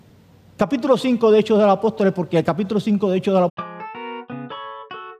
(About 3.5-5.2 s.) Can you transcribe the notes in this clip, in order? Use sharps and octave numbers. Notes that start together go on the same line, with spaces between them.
F3 G#3 D6
A4
B3 F#4 A#4
C#3 B3
A4 C#5 B5 C#6
F#4 A4